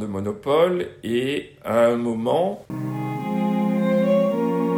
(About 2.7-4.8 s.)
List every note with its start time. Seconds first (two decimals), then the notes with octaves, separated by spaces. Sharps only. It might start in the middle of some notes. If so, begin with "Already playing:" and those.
Already playing: C3 D#3 G3
2.91 G#4
3.20 F3 G#3 C4
3.75 C5
4.05 C#5
4.33 F3 A#3 C#4 A#4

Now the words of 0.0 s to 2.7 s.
de monopole et à un moment,